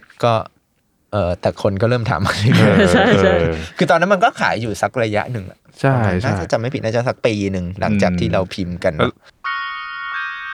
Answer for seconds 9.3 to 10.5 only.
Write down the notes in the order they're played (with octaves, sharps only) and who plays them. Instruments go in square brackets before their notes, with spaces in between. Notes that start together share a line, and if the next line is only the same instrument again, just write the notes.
[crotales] C#6 D#6 F6 F#6 A#6 C#7
C#6 D6 G6 G#6 D#7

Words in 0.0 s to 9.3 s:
ก็เออแต่คนก็เริ่มถามมาเออใช่ใช่เออคือตอนนั้นมันก็ขายอยู่สักระยะหนึ่งอะใช่น่าใช่จะจำไม่ผิดน่าจะสักปีหนึ่งหลังจากอืมที่เราพิมพ์กันแล้วเนอะ